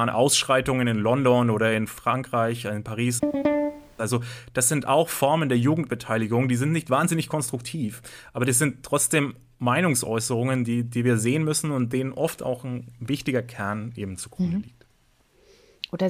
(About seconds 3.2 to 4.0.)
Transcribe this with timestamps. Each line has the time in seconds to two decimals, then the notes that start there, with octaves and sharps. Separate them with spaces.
3.23 D4
3.34 C#4
3.45 D4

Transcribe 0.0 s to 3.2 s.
an Ausschreitungen in London oder in Frankreich, in Paris.